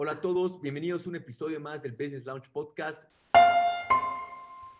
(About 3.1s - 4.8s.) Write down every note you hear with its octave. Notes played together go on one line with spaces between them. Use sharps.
F5
C6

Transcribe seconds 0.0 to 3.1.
Hola a todos, bienvenidos a un episodio más del Business Launch Podcast.